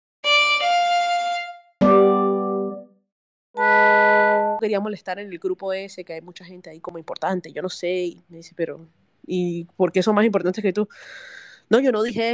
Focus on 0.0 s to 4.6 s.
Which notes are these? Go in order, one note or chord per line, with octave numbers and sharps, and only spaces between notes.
D5
F5
G3 B3 D5
G#3 B4 A5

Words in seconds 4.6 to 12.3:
quería molestar en el grupo ese, que hay mucha gente ahí como importante, yo no sé. Y me dice, pero, ¿y por qué son más importantes que tú? No, yo no dije